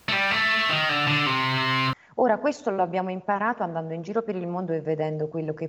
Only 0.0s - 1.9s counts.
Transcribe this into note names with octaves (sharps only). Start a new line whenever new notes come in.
A3
G3
A3
D#3
D3
D3
C3